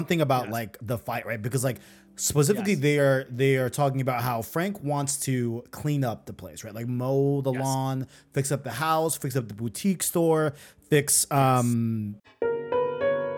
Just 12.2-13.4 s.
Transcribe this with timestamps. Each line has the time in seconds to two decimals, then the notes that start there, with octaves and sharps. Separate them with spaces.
12.42 A#4
12.72 B4
13.01 C#5